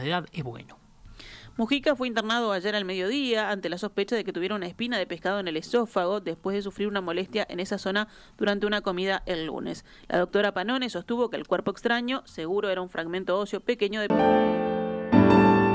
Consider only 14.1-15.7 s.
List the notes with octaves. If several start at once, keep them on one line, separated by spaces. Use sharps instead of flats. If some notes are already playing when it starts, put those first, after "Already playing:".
Already playing: F3 A3 D4 A5
G5
A2 G3 D4 A5
A5